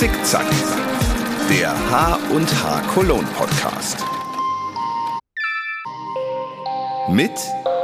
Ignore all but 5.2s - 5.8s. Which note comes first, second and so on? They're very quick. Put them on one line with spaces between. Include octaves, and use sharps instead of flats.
A6 D7 E6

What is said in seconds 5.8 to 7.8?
Mit